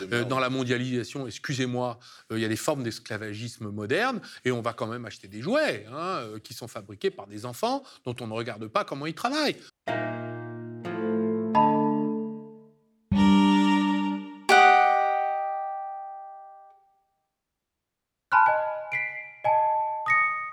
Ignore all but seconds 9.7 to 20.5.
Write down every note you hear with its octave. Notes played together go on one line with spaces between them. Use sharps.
A#2 A#3 D#4 E5
A2 F3 A3
D3 D#5 A5 B5
G3 D4 A#4
G4 D#5 F#5
G#5 A5 B5 C6 F6 F#6
D#5 G#5
B6 C7 D7
D#5 G#5 A5
D#6 A#6 C#7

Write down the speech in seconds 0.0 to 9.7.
dans la mondialisation, excusez-moi, il y a des formes d'esclavagisme moderne, et on va quand même acheter des jouets hein, qui sont fabriqués par des enfants dont on ne regarde pas comment ils travaillent.